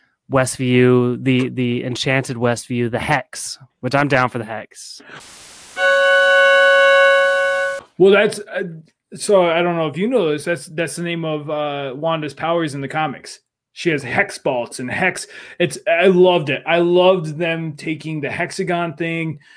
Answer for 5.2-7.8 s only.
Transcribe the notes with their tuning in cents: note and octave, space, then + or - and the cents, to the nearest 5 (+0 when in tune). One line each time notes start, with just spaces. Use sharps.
C#5 -10 F#5 +10